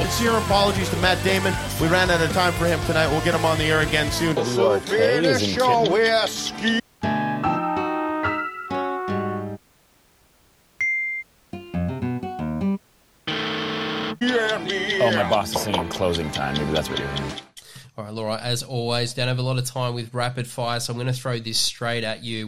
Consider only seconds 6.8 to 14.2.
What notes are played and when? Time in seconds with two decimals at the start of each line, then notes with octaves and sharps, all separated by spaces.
7.03 B2 D3 A3 G#5
7.44 F3 D#4 G5 E6
7.76 F#4
8.23 E6 F6 B6
8.70 C#4 F#4 C#5
9.08 G#2 G3
10.81 C7
11.53 F4
11.74 F2
11.88 C3
12.02 B2
12.23 F#4
12.39 D#2
12.61 G3
13.28 D#3 A3